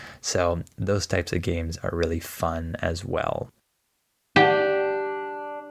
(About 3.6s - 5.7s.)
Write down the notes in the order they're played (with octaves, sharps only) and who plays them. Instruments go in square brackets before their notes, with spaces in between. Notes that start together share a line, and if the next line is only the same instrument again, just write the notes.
[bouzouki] D4 [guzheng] G4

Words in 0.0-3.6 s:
So, those types of games are really fun as well.